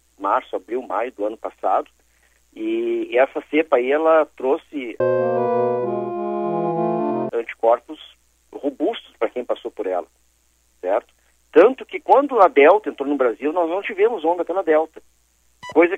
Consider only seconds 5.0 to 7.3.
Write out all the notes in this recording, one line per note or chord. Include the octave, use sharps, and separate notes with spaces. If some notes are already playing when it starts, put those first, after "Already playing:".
Already playing: B2 C5
A#3
B4
B2
G#3 F4
G#3
E3
A3 F4
D4
C3 D#4